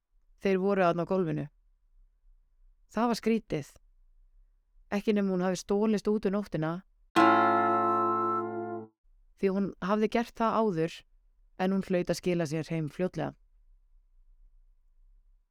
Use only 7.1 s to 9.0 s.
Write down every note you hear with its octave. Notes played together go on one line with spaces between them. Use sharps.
A2 C#4 F4 E6